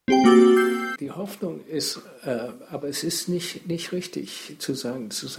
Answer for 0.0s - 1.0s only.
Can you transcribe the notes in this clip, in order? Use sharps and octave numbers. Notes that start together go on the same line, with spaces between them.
C4 G4 G5
A#3 F#4 D6 E6 A6 G7
E6 G6 C7